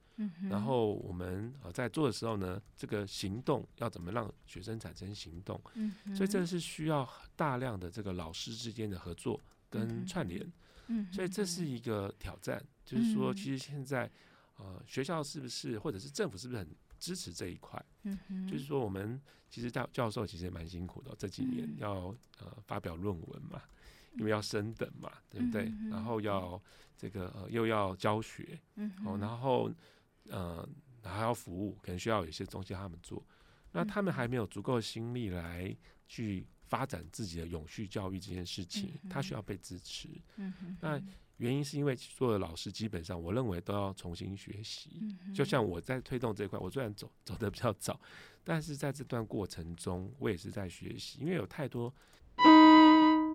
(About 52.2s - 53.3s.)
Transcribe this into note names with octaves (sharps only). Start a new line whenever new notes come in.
D#4 B5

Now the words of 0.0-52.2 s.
嗯，然后我们呃在做的时候呢，这个行动要怎么让学生产生行动？嗯，所以这是需要大量的这个老师之间的合作跟串联。嗯，所以这是一个挑战，就是说，其实现在呃学校是不是或者是政府是不是很支持这一块？嗯，就是说我们其实教教授其实也蛮辛苦的，这几年要呃发表论文嘛。因为要升等嘛，对不对？然后要这个呃又要教学，哦，然后。呃，还要服务，可能需要有一些东西他们做。那他们还没有足够的心力来去发展自己的永续教育这件事情，嗯、他需要被支持。嗯、那原因是因为所有的老师基本上，我认为都要重新学习。嗯、就像我在推动这一块，我虽然走走得比较早，但是在这段过程中，我也是在学习，因为有太多